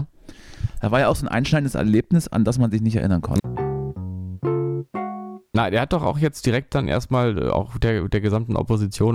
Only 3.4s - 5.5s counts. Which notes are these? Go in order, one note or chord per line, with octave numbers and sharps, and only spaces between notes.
B1
C#2 F#2 G4 F#5 A5
F#2
C#3 F4 A4
G#3 F#4 F5 F#5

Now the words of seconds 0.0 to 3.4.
Ja. Da war ja auch so ein einschneidendes Erlebnis, an das man sich nicht erinnern konnte.